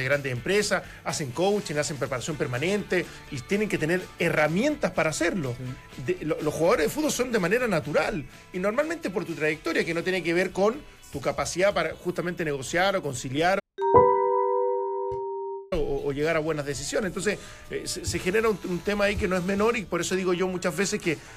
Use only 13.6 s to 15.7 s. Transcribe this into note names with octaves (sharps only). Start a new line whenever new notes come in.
G4 A#5
B4 B5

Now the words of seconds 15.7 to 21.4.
o, o llegar a buenas decisiones. Entonces, eh, se, se genera un, un tema ahí que no es menor y por eso digo yo muchas veces que